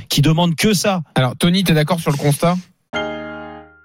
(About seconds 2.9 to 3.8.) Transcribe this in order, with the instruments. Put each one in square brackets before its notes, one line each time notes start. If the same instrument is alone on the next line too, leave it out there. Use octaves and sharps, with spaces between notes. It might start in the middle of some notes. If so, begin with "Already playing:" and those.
[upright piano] D#2 D#4 G#4 F6 C7 G7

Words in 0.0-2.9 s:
qui demandent que ça. Alors, Tony, t'es d'accord sur le constat?